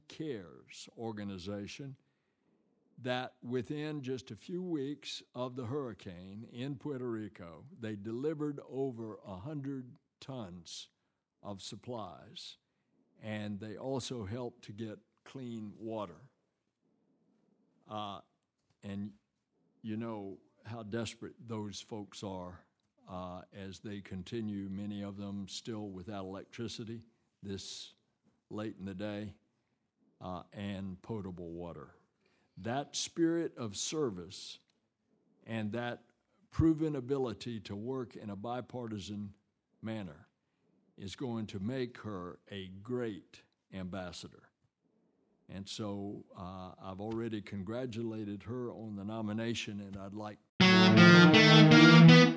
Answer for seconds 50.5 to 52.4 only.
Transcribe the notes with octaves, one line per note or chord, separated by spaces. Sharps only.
A2 F#3
D#3 F3
D#3 A3
E3 A#3
B3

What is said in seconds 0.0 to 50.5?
Cares organization that within just a few weeks of the hurricane in Puerto Rico, they delivered over 100 tons of supplies. And they also helped to get clean water. Uh, and you know how desperate those folks are uh, as they continue, many of them still without electricity this late in the day, uh, and potable water. That spirit of service and that proven ability to work in a bipartisan manner is going to make her a great ambassador. And so uh, I've already congratulated her on the nomination, and I'd like